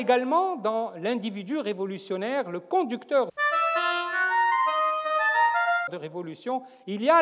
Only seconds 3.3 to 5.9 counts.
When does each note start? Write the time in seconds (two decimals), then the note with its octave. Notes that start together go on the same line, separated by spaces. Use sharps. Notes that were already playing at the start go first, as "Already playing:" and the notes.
3.38 D5
3.52 E5
3.76 F4
4.13 F#4
4.30 A#5
4.51 C6
4.67 D#5
5.05 D#5
5.19 A5
5.34 A#5
5.54 F5
5.67 F5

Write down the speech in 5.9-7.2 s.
de révolution, il y a